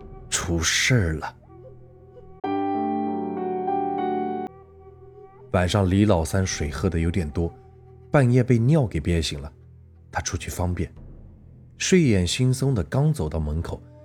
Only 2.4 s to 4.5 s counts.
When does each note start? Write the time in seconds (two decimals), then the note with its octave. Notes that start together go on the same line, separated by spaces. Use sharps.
2.44 G2 G4 G5
2.74 A3
3.06 F#3
3.37 G2 F#4 F#5
3.67 G2 G4 G5
3.98 A3 F#4 F#5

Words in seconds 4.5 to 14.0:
晚上，李老三水喝的有点多。半夜被尿给憋醒了，他出去方便，睡眼惺忪的刚走到门口，